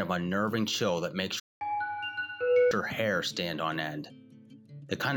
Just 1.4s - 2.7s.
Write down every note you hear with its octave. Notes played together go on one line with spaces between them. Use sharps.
G#5
F#6
F7
F#6
B4
C#7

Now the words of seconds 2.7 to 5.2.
your hair stand on end. The kind